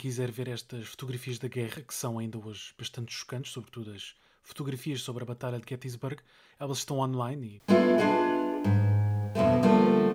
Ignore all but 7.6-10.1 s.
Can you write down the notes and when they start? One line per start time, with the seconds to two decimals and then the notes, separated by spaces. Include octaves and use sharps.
7.68 G#3 A3 B3 D4 E4 F4
7.98 D4 F4 G#4 D#5 F#5
8.64 G#2
9.35 F2 B2 D3 A3
9.63 D3 F3 G3 A3 A#3 D4